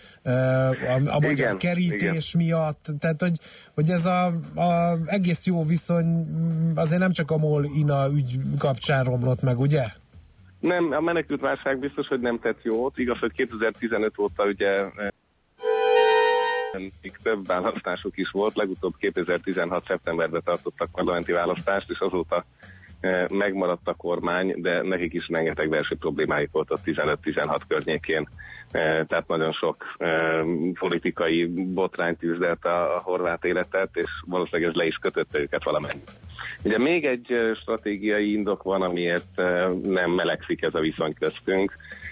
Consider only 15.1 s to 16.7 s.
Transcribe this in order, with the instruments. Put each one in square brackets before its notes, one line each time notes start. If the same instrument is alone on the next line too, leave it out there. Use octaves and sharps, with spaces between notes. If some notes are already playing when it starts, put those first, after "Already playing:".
[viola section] A4 B4 G5
[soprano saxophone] A#5